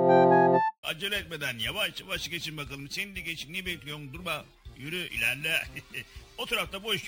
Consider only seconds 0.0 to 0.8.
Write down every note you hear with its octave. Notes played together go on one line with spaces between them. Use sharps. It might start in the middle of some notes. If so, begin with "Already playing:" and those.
Already playing: C3 F3
G5
G#5
A5